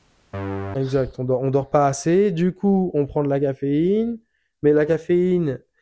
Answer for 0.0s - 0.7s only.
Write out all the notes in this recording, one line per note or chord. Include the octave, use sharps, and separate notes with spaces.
G2